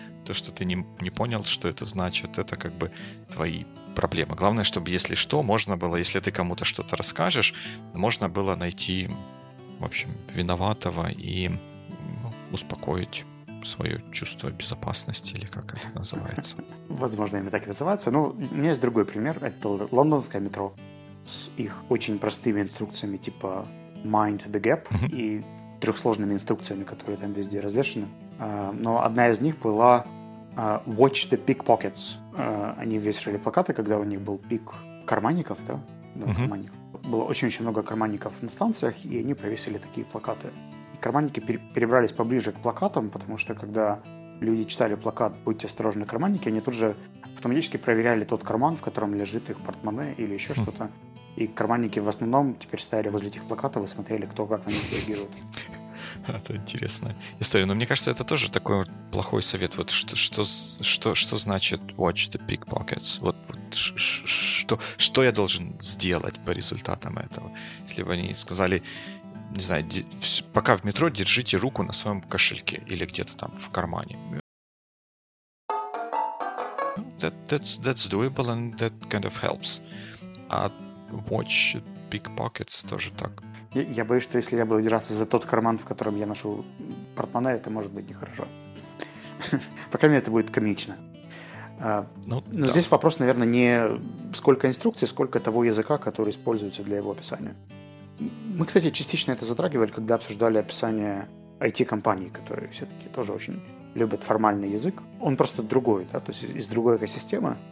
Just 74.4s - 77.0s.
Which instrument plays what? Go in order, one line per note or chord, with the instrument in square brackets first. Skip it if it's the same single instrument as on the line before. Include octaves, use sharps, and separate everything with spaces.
[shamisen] G#4 F#5 A5
A#3 D#4
E5 A5 A#5
B3 F4 G4
G#3 A3 B3
E3 C#5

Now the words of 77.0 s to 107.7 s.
That, that's, that's doable and that kind of helps. А watch big pockets тоже так. Я, я боюсь, что если я буду держаться за тот карман, в котором я ношу портмоне, это может быть нехорошо. По крайней мере, это будет комично. А, ну, Но да. здесь вопрос, наверное, не сколько инструкций, сколько того языка, который используется для его описания. Мы, кстати, частично это затрагивали, когда обсуждали описание IT-компаний, которые все-таки тоже очень любят формальный язык. Он просто другой, да, то есть из другой экосистемы.